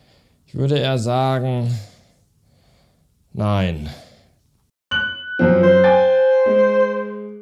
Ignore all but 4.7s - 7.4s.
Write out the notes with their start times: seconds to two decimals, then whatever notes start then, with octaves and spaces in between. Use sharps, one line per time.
4.91 F#6 F#7
5.39 F#2 F3 C4
5.63 C5
5.84 G5 G#5 A6
6.46 G#3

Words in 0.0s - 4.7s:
Ich würde eher sagen, nein.